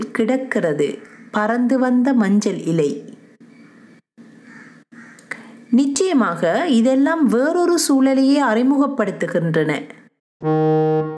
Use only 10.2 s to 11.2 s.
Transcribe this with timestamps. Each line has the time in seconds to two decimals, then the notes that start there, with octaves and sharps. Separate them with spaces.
10.43 D#3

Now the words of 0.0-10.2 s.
கிடக்கிறது பறந்து வந்த மஞ்சள் இலை. நிச்சயமாக இதெல்லாம் வேறொரு சூழலையே அறிமுகப்படுத்துகின்றன.